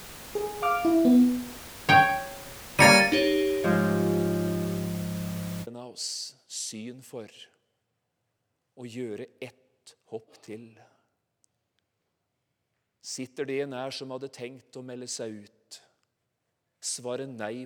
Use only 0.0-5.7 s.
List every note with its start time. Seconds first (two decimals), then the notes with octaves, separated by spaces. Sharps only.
0.35 G#4
0.62 F5 D6 F6
0.85 E4
1.05 B3
1.89 C#5 G5
2.79 G3 A#3 C#5 A6 C#7 D#7
3.12 D#4 G4 C#5
3.64 G#2 F3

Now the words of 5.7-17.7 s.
en av oss syn for å gjøre ett hopp til. Sitter det her som hadde tenkt å melde seg ut, svare nei